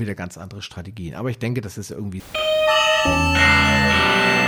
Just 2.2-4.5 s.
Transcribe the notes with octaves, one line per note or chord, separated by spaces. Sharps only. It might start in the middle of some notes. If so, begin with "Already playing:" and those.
D#5 G7
A5 D6 E6 F#7
E2 C#4
C#2 G#2 F#6 A#6 C7
B1 G3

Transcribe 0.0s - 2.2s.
wieder ganz andere Strategien. Aber ich denke, das ist irgendwie